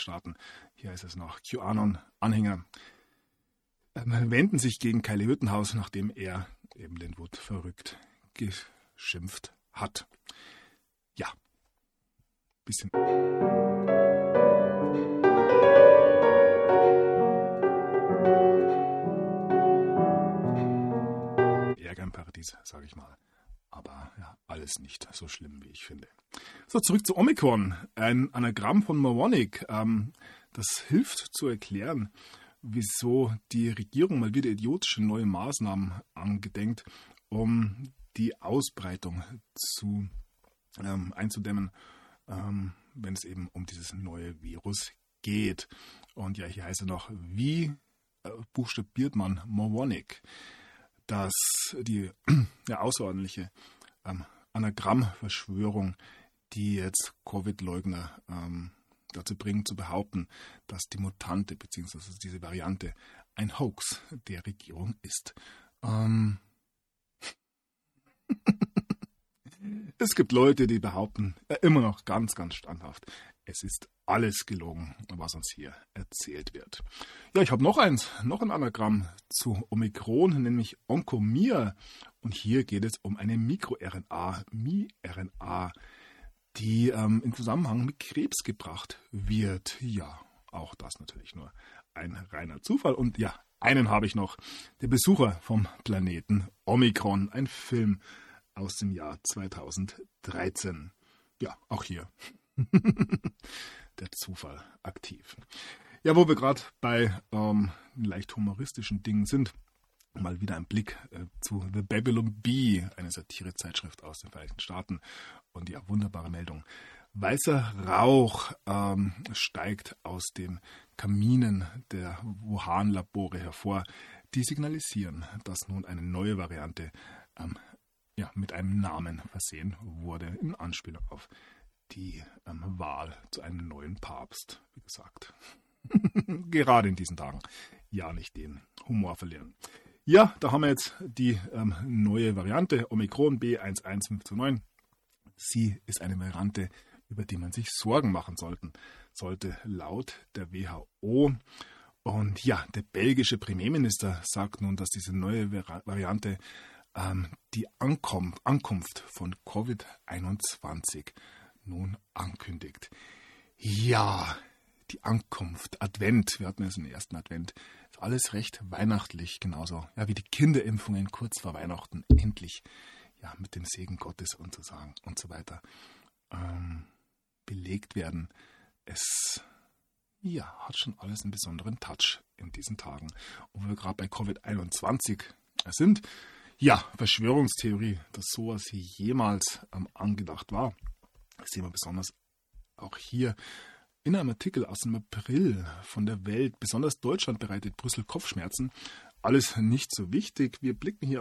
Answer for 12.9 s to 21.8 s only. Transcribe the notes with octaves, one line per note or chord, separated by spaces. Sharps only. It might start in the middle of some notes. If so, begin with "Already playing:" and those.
C#3 F#4 A#4
G3 A#3
C#3 C#5 E5
G3 A#3 B4 D5
D3
A#3 G4
A#4
B4
C#5
D3 B4 D5
A#3 A#4 C#5
C#3 F#4 A#4
F#3 A#3
C#3 G4
G4
F#3 A#3
F#4
C#3
E3 G3
C#3 F#4
E3 G3
B2
A#3
B2 G4